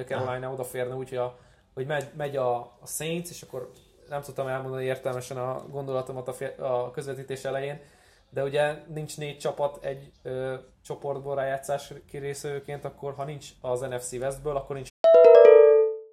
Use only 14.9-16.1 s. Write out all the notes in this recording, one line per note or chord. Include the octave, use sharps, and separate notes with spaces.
E5
B4
A#4
D5
A4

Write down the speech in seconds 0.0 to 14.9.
a Carolina ah. odaférne, úgyhogy a hogy megy, megy a, a Saints, és akkor nem tudtam elmondani értelmesen a gondolatomat a, fél, a közvetítés elején, de ugye nincs négy csapat egy ö, csoportból rájátszás kirészőként, akkor ha nincs az NFC Westből, akkor nincs